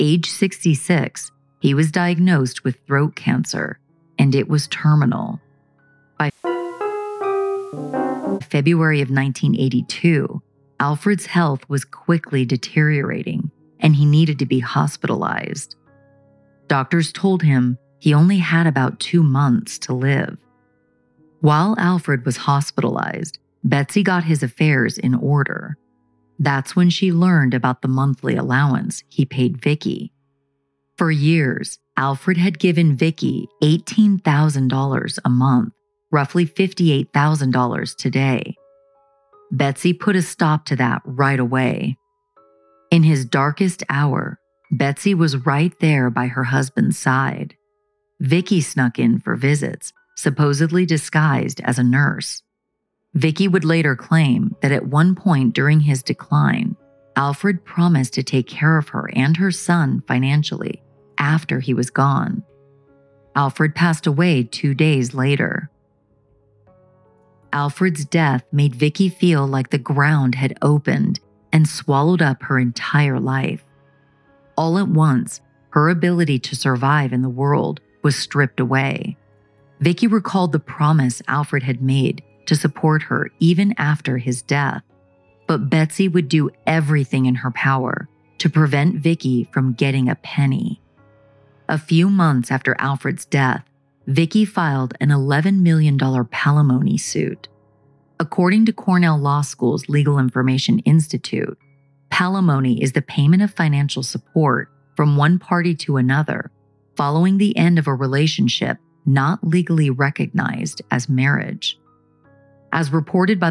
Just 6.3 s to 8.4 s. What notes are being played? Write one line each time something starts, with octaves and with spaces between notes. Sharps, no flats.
F4 B4 B5 F6
G#4 E6
G4 F5 D6 D#6
D3 C4
C4 C#4 D#4 F#4
G3 C#4 D#4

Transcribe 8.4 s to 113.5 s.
February of 1982, Alfred's health was quickly deteriorating, and he needed to be hospitalized. Doctors told him he only had about two months to live. While Alfred was hospitalized, Betsy got his affairs in order. That's when she learned about the monthly allowance he paid Vicki. For years, Alfred had given Vicki $18,000 a month, roughly $58,000 today. Betsy put a stop to that right away. In his darkest hour, Betsy was right there by her husband's side. Vicki snuck in for visits, supposedly disguised as a nurse. Vicki would later claim that at one point during his decline, Alfred promised to take care of her and her son financially after he was gone. Alfred passed away two days later. Alfred's death made Vicki feel like the ground had opened and swallowed up her entire life. All at once, her ability to survive in the world was stripped away. Vicki recalled the promise Alfred had made to support her even after his death. But Betsy would do everything in her power to prevent Vicki from getting a penny. A few months after Alfred's death, Vicki filed an $11 million palimony suit. According to Cornell Law School's Legal Information Institute, palimony is the payment of financial support from one party to another following the end of a relationship not legally recognized as marriage. As reported by